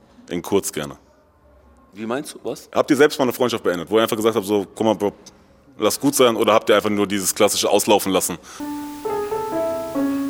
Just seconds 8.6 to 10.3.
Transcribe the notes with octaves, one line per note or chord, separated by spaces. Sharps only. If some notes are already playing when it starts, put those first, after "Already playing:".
Already playing: D4
A4
G#4
A4
E4
C#4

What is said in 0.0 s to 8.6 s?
In kurz gerne. wie meinst du, was? Habt ihr selbst mal eine Freundschaft beendet, wo ihr einfach gesagt habt, so, guck mal, Bro, lass gut sein, oder habt ihr einfach nur dieses klassische Auslaufen lassen,